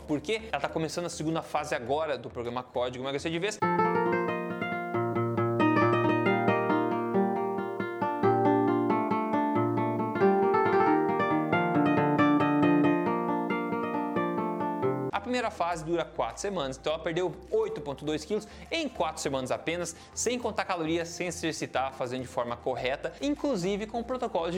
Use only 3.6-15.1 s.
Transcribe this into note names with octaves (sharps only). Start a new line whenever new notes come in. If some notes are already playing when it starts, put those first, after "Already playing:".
F3 A4
A4
A#3
A#4
F4
C5
F4 D#5
F4
F5
F4
A#2
A#2
A#2
D#4 D#5
D5
A#2
D#5
D#4 D#5
G3 F5
A#3 D#5
D#4 F4
A#3
G3
A#3
F4
F4
D4
A#2 G4
D4
F4
A3
A3
D4
A#2
A3
A3
F4
G3 G4
A#3
A4
A#3 F4
G4
A4
D#3 A#4
A#3
D5
D#3
F3 F5
D3
D#5
D3
D3 D5
D3 D#5
F3 D#5
F3 D#5
A#3
D4
A#3 F5
A#3
D#5
D4
F3 D5
A3
D4
C3